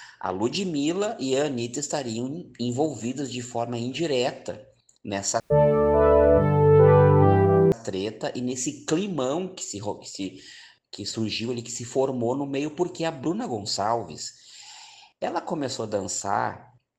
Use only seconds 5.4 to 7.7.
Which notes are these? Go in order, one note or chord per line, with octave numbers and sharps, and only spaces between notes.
D2 D3 A4 D5
B4 E5
G2 D3 A4
A4
G4 B4
G2 E3 G4
G4